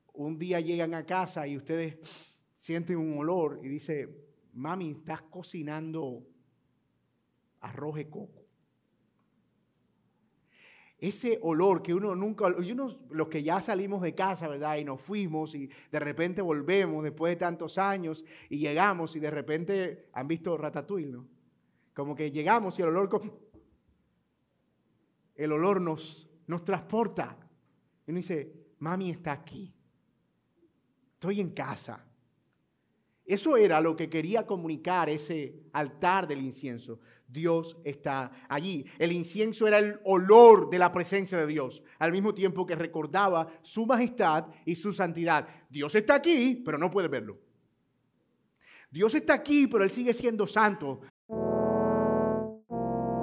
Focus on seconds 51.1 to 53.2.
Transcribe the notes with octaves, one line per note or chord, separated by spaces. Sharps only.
E2 B2 F#3 A3
C2 C3 F3 A#3